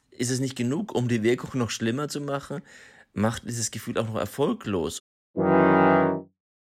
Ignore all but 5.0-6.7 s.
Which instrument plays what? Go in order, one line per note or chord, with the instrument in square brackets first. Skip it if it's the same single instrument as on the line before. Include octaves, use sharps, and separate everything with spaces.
[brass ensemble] F#2 D#3 E3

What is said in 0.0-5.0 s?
ist es nicht genug, um die Wirkung noch schlimmer zu machen, macht dieses Gefühl auch noch erfolglos,